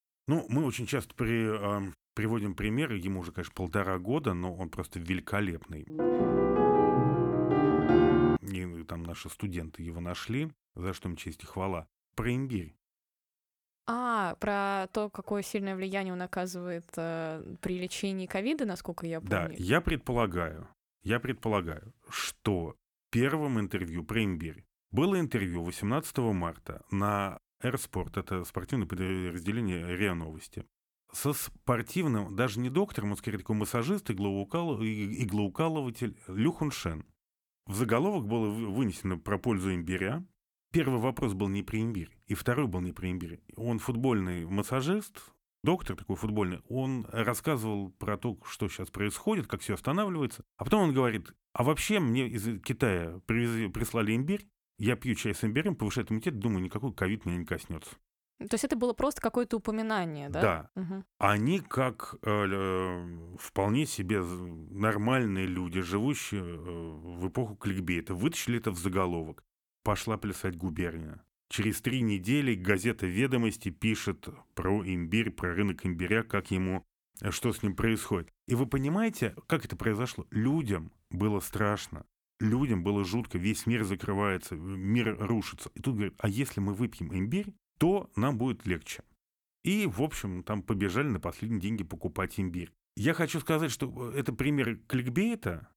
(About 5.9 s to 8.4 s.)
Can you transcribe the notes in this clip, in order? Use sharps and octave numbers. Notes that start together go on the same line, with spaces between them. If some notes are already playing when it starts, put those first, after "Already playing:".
Already playing: D#3
B3 F4
B1 G4
B3 G4
B1 G#4
D#4 G4
B2
D#4 F4
D#4
D3 G4
D#2
G4
D#2 F4
D#2